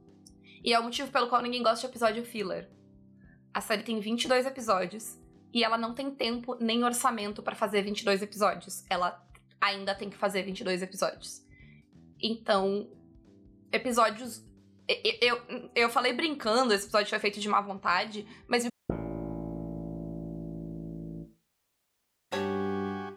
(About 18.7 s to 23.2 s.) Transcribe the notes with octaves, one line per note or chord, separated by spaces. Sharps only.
A1 A#2
G2 A3 C#4 F#4 G4 C#5 G5 G#5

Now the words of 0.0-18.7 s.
E é o motivo pelo qual ninguém gosta de episódio filler. A série tem 22 episódios e ela não tem tempo nem orçamento pra fazer 22 episódios. Ela ainda tem que fazer 22 episódios. Então, episódios. e- e- Eu, eu falei brincando, esse episódio foi feito de má vontade, mas me